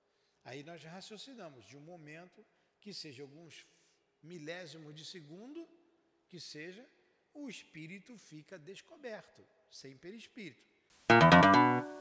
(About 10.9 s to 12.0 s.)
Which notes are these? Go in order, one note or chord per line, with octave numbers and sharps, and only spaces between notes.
A#2
E2
F2
G2
B2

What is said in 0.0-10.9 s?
Aí nós raciocinamos de um momento que seja alguns milésimos de segundo, que seja, o espírito fica descoberto, sem perispírito,